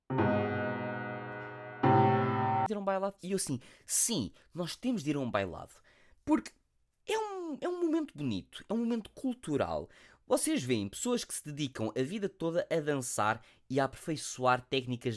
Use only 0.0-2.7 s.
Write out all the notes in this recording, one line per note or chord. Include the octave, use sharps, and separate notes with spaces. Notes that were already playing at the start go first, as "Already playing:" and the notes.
C3
G#2 B2
A2 C3